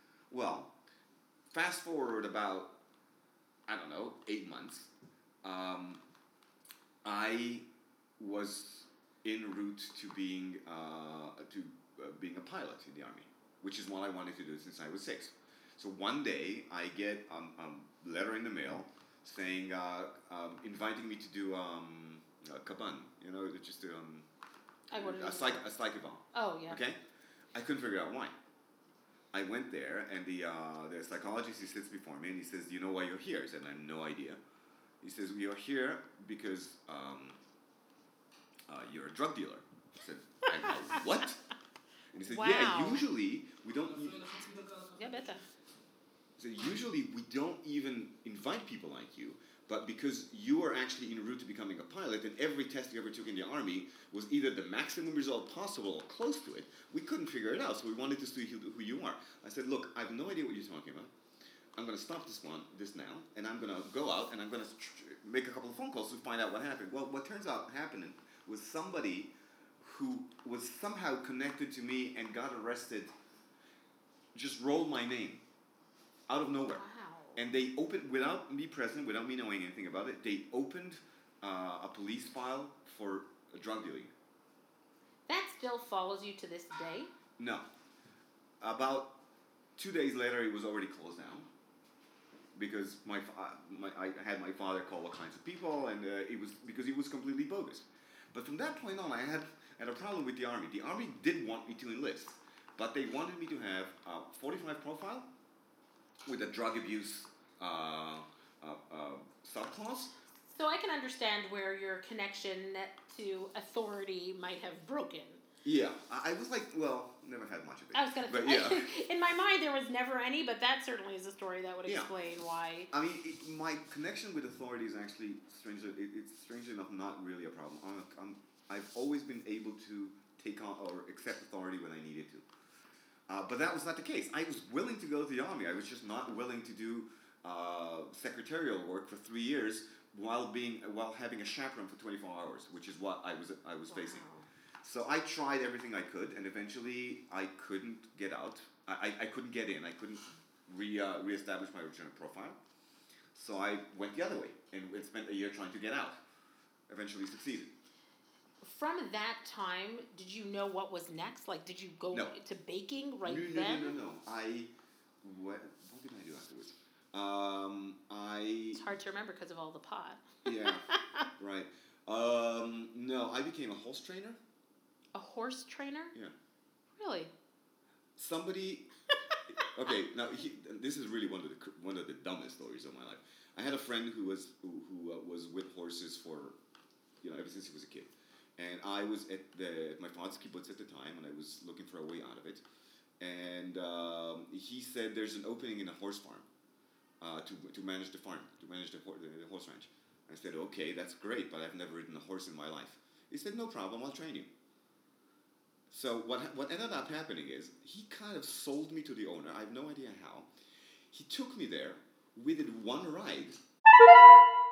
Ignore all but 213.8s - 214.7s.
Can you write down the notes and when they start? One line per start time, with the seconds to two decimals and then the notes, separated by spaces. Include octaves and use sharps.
213.86 A5
213.93 B5
214.00 A#4
214.07 F5
214.15 B5